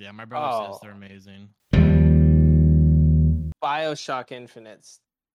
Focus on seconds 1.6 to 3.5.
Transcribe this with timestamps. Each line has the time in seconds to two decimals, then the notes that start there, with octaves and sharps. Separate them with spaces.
1.73 D#2 F3 G3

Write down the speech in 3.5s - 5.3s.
Bioshock Infinite's